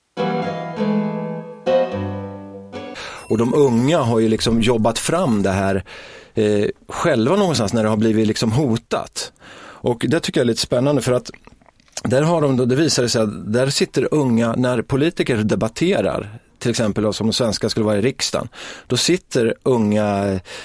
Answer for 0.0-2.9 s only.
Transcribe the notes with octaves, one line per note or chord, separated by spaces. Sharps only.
E3 F#3 G3 A#3 C#4 B4
E3 D#5 F5
E3 G#3 A3
F3 B3 F#4 C5 D#5 E5
G2
B3 D4 B4 C#5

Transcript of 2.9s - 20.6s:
Och de unga har ju liksom jobbat fram det här eh, själva någonstans när det har blivit liksom hotat. Och det tycker jag är lite spännande för att där har de, då- det visar sig att där sitter unga, när politiker debatterar, till exempel som de svenska skulle vara i riksdagen, då sitter unga